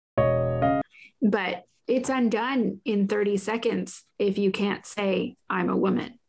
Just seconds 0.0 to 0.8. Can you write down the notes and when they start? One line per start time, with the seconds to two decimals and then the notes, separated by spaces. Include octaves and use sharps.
0.18 E1 C#5 D#5
0.62 C#3 D#5 F5